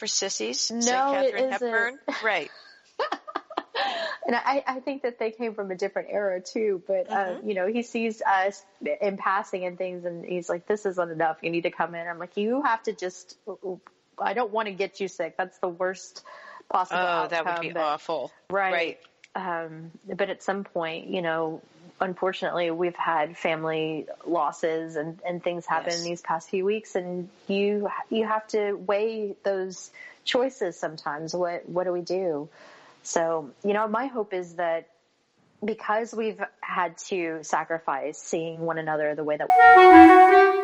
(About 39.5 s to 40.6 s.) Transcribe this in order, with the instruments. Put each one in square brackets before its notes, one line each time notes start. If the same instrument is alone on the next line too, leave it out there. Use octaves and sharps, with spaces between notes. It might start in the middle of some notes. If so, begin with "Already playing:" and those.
Already playing: [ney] F#5
[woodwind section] A#4
F#4
E4
F#4
G4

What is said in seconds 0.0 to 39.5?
for sissies. No, it isn't. Hepburn. Right and I, I think that they came from a different era too. But uh, mm-hmm. uh, you know, he sees us in passing and things, and he's like, "This isn't enough. You need to come in." I'm like, "You have to just. I don't want to get you sick. That's the worst possible. Oh, outcome, that would be but, awful. Right. Right. Um, but at some point, you know, unfortunately, we've had family losses and, and things happen yes. in these past few weeks, and you you have to weigh those choices sometimes. What what do we do? So, you know, my hope is that because we've had to sacrifice seeing one another the way that